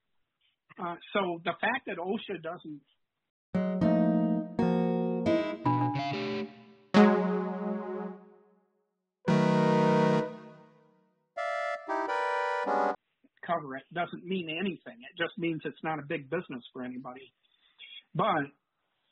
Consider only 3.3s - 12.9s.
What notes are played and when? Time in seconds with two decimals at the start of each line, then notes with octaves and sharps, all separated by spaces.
3.55 F#3 G#3
3.81 F3 A3 A#3 D#4
4.59 F3 A#3 F#4
5.26 G#3 D#4 E4
5.66 B2 D4 B5
5.81 D4
5.95 C#3 F5
6.13 A3 G4
6.94 F#3 G#3
9.28 D#3 F#3 A3 D#4 A#4 B4
11.37 D5 E5 F5
11.88 D#4 E4 G4
12.08 A#4 B4 D5 G5 B5
12.66 G3 G#3 B3 C#4 D4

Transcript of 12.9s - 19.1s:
cover it doesn't mean anything. It just means it's not a big business for anybody. But